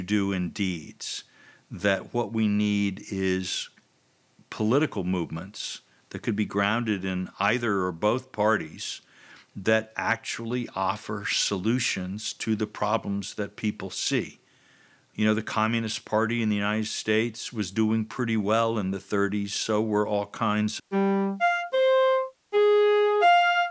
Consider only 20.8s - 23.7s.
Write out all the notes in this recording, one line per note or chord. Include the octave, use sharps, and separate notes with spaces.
G3
F5
C5
G#4
F5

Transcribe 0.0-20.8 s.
do in deeds. That what we need is political movements that could be grounded in either or both parties that actually offer solutions to the problems that people see. You know, the Communist Party in the United States was doing pretty well in the 30s, so were all kinds